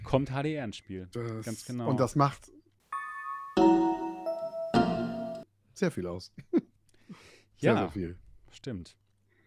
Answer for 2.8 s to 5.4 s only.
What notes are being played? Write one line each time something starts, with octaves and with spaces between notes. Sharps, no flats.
C#6 D#6 A6
F#3 E4 F#5 A#5
E5
A#1 A#3 F4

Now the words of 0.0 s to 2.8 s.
Kommt HDR ins Spiel. Das, Ganz genau. Und das macht